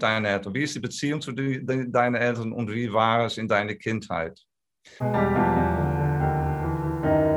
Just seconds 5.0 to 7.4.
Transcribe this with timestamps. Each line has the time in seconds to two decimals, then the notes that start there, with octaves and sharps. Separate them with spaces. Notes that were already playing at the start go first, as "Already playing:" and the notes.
Already playing: B2 G#3 G#4
5.14 E2 G3 G4
5.35 E2 F3 F4
5.56 E2
5.77 D3
5.98 D3
6.20 D#2
6.40 D3
6.61 E3
6.83 E3
7.03 F#2 D#3 D#4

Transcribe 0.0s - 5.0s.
deinen Eltern? Wie ist die Beziehung zu deinen Eltern und wie war es in deiner Kindheit?